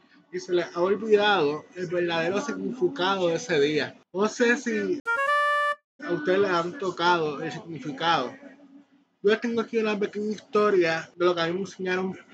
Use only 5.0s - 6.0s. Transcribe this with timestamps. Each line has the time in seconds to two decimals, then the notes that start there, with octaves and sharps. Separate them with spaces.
5.07 A#4
5.17 C#5
5.27 D5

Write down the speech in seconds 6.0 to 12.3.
a ustedes les han tocado el significado. Yo tengo aquí una pequeña historia de lo que a mí me enseñaron